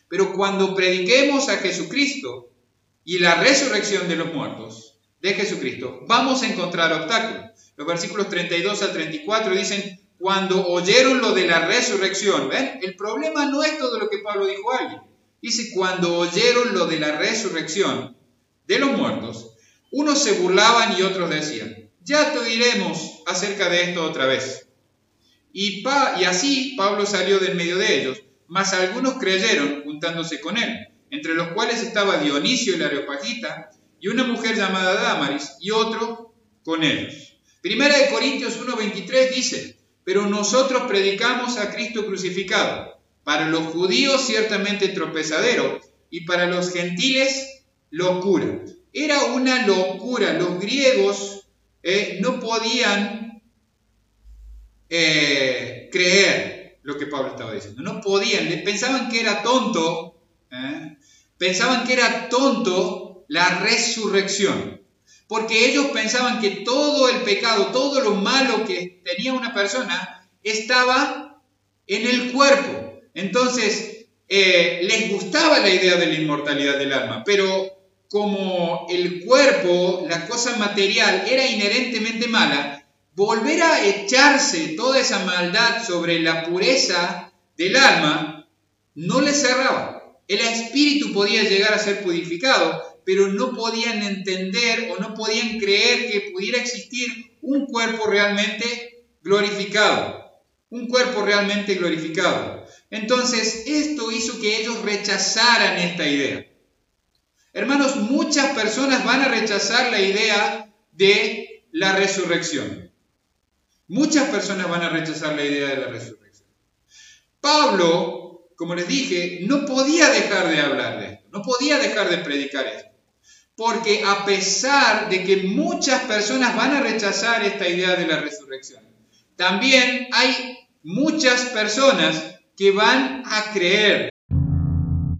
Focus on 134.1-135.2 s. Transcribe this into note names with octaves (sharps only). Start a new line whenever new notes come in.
F1 E2 C#3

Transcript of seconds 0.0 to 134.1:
Pero cuando prediquemos a Jesucristo y la resurrección de los muertos, de Jesucristo, vamos a encontrar obstáculos. Los versículos 32 al 34 dicen, cuando oyeron lo de la resurrección, ¿ven? El problema no es todo lo que Pablo dijo a alguien. Dice, cuando oyeron lo de la resurrección de los muertos, unos se burlaban y otros decían, ya te oiremos acerca de esto otra vez. Y, y así Pablo salió del medio de ellos, mas algunos creyeron juntándose con él, entre los cuales estaba Dionisio el Areopagita y una mujer llamada Damaris y otro con ellos. Primera de Corintios 1.23 dice, pero nosotros predicamos a Cristo crucificado, para los judíos ciertamente tropezadero y para los gentiles locura. Era una locura, los griegos eh, no podían eh, creer lo que Pablo estaba diciendo, no podían, pensaban que era tonto, eh, pensaban que era tonto la resurrección. Porque ellos pensaban que todo el pecado, todo lo malo que tenía una persona estaba en el cuerpo. Entonces, eh, les gustaba la idea de la inmortalidad del alma, pero como el cuerpo, la cosa material, era inherentemente mala, volver a echarse toda esa maldad sobre la pureza del alma no les cerraba. El espíritu podía llegar a ser purificado, pero no podían entender o no podían creer que pudiera existir un cuerpo realmente glorificado. Un cuerpo realmente glorificado. Entonces, esto hizo que ellos rechazaran esta idea. Hermanos, muchas personas van a rechazar la idea de la resurrección. Muchas personas van a rechazar la idea de la resurrección. Pablo, como les dije, no podía dejar de hablar de esto, no podía dejar de predicar esto. Porque a pesar de que muchas personas van a rechazar esta idea de la resurrección, también hay muchas personas que van a creer.